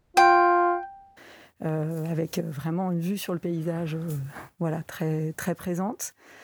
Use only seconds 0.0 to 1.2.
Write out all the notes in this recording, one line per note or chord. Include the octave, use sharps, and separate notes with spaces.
F4 G5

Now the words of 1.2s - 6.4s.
euh, avec vraiment une vue sur le paysage, euh, voilà, très très présente.